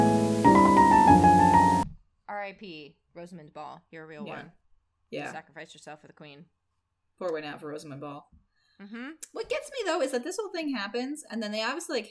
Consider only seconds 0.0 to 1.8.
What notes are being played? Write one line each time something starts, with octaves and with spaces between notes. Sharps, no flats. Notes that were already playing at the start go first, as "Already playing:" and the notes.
Already playing: A2 E3 G#3 B3 E4 G#5
D3 G3 C4 E4 A#5
B5
B5
A#5
A5
F#2 D3 F3 G#5
G#5
A5
A#5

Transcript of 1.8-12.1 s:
R.I.P. Rosamund Ball, you're a real Yeah. one. You Yeah. sacrificed yourself for the queen. Pour one out for Rosamund Ball. Mm-hmm. What gets me though is that this whole thing happens, and then they obviously like